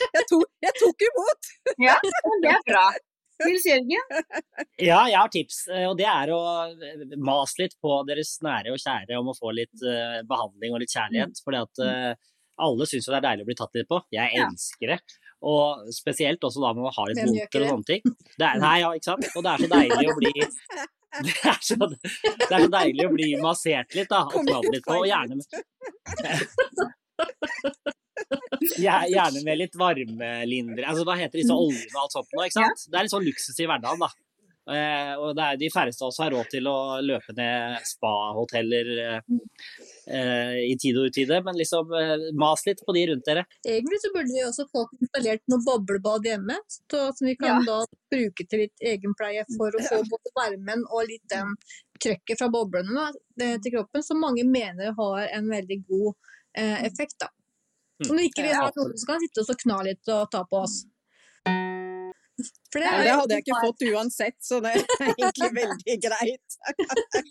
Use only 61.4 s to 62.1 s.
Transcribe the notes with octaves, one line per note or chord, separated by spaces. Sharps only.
F#3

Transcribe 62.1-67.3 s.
For Ja, er det hadde jeg ikke fått uansett, så det er egentlig veldig greit.